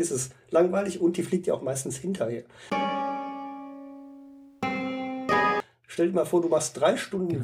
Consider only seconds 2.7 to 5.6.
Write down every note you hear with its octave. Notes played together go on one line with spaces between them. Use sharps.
C#4 D5
C4
B3 G#4 D5 D#5